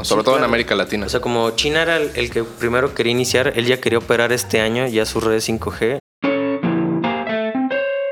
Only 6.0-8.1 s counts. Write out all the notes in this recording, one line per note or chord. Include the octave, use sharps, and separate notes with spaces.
C#4 A4 C#5
D3 F3 A#3 E4 G4 B4
A#3 G4 C5 F5 G#5 A#5
A3 E5
C4
C5 C#5